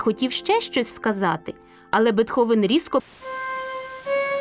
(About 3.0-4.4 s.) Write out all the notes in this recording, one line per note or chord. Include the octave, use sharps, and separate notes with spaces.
C5
C#5